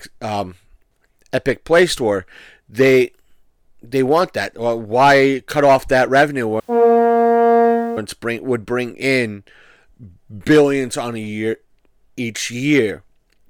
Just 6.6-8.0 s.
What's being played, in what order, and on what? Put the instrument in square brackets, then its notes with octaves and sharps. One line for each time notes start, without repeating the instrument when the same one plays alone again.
[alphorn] A#3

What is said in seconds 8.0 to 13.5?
it's bring would bring in billions on a year each year?